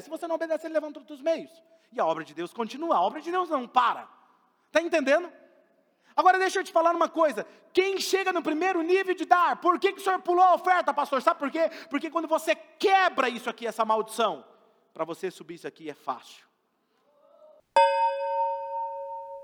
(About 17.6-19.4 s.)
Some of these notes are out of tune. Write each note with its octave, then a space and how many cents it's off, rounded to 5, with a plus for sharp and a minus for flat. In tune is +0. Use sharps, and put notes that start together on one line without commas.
C#5 +0 A#5 -30